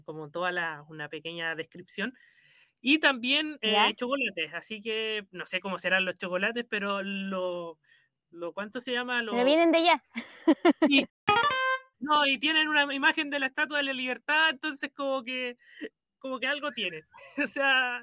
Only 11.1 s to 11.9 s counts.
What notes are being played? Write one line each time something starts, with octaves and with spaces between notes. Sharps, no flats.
G#4
A#4
D5
C5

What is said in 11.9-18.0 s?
no, y tienen una imagen de la Estatua de la Libertad, entonces como que como que algo tienen. o sea,